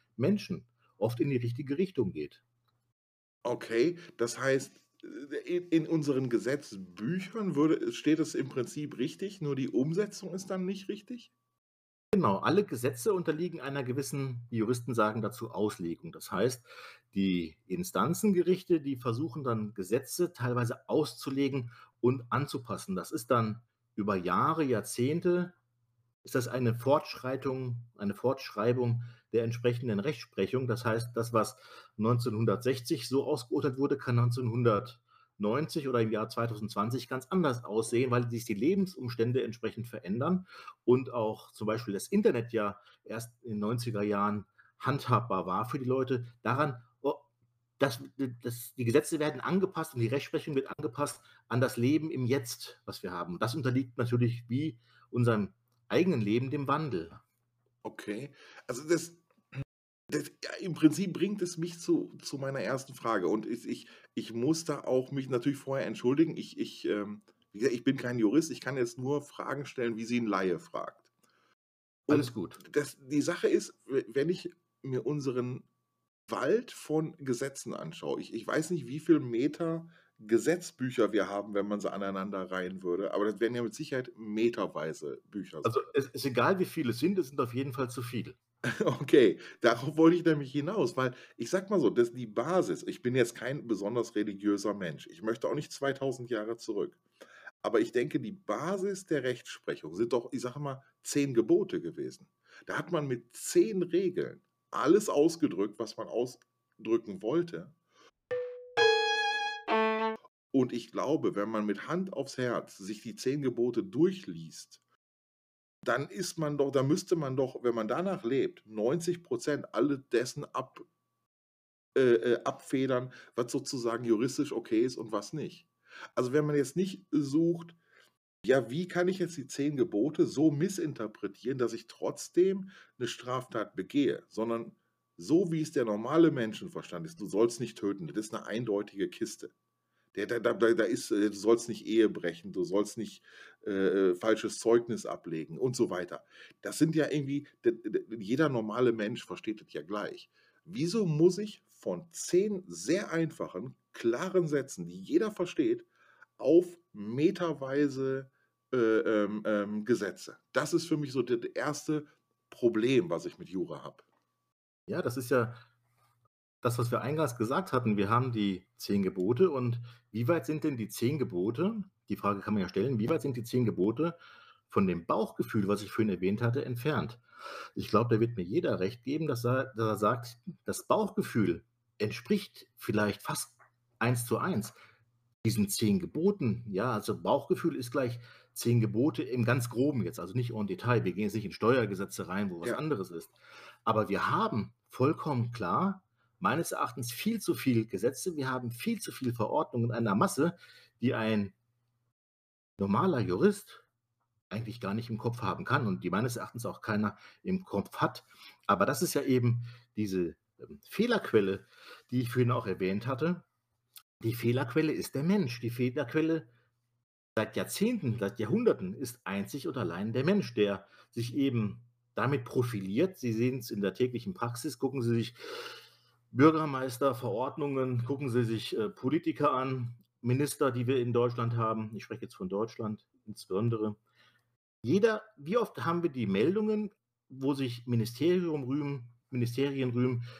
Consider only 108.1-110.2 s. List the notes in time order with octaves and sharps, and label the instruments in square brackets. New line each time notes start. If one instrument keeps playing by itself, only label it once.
[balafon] B4
[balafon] A4 A#4 [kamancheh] G#5
[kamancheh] A3